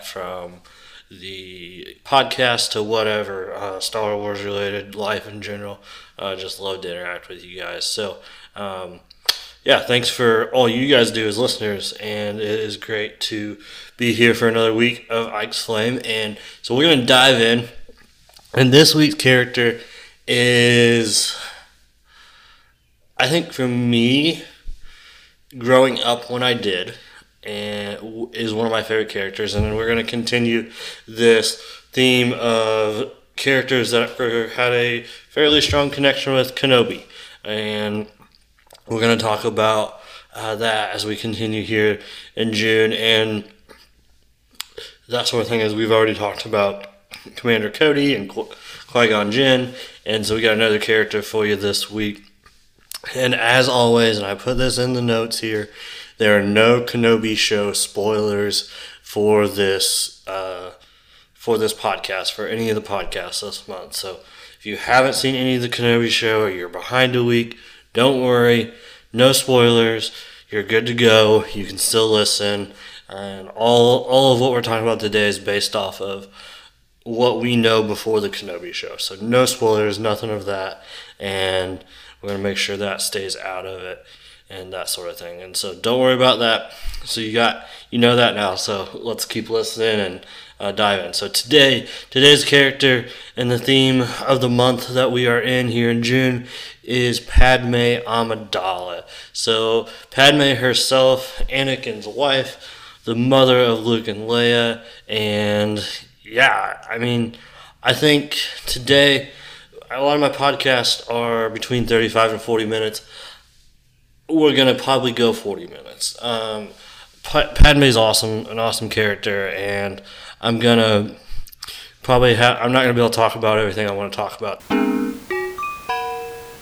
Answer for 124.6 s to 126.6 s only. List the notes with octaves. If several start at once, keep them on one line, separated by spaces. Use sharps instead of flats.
G#3 B3 C4 D4 G#4 A#4
F#4 G#5
D6 D#7
A#4 F#5 B5 G#6 E7